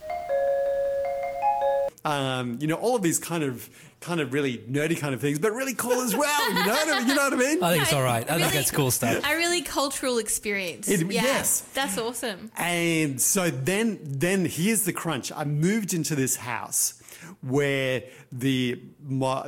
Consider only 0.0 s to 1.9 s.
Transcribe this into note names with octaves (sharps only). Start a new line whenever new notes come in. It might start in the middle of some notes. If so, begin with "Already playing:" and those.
Already playing: D#5
F5
C#5
C#5
C#5
C#5
F5
F5
G#5
C#5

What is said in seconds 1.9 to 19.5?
Um, you know, all of these kind of kind of really nerdy kind of things, but really cool as well. You know, what I mean? you know what I mean? I think it's all right. I think Really- that's cool stuff. A really cultural experience. It- yeah, yes. That's awesome. And so then, then here's the crunch. I moved into this house where the my,